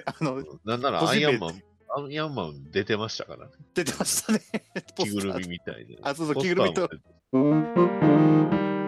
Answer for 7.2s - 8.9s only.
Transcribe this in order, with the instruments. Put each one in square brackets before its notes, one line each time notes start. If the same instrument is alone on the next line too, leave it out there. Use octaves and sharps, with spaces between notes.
[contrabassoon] C3
D3
[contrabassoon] D#3 [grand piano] A#3
[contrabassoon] F3 [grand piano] G3 A#3
[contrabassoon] D#3 [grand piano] F3 G#3
[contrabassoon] D3
D#3
[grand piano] D#3 G3